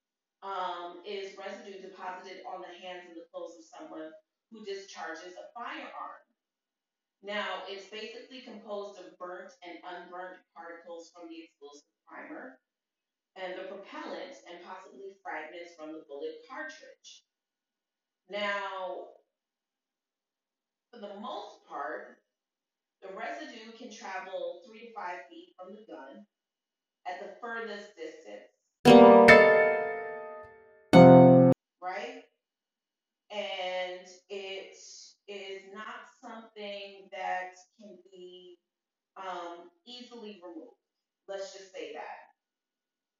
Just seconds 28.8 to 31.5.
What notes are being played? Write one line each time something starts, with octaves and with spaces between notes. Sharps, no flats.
G3 A#3 B3
A4 D#5 F5 C6 A6 C#7
C3 F3 F#5